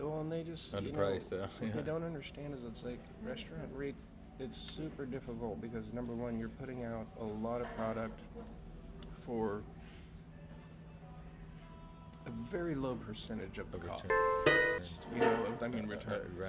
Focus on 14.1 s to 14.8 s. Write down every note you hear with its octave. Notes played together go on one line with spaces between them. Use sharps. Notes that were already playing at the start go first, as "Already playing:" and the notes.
Already playing: A4 C5
B4 D#5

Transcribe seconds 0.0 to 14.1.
Well, and they just you know, Underpriced, uh, what they don't understand is it's like restaurant week. It's super difficult because number one, you're putting out a lot of product for a very low percentage of the Of return.